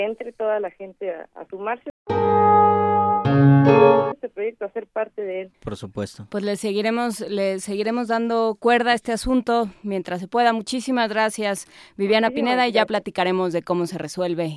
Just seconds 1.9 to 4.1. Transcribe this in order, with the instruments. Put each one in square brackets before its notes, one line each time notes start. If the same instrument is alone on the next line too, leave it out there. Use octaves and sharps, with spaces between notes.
[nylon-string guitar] G2 A#4 [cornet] G#4
[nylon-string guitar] C#3
[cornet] A#3 [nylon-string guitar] G#4 A4 C#5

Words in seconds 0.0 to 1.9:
entre toda la gente a, sumarse